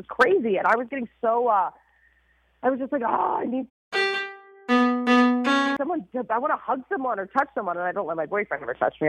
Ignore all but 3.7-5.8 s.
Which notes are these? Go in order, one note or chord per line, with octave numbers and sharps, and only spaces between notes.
G4
B3
B3
C#4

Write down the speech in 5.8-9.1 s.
someone. To, I want to hug someone or touch someone, and I don't let my boyfriend ever touch me.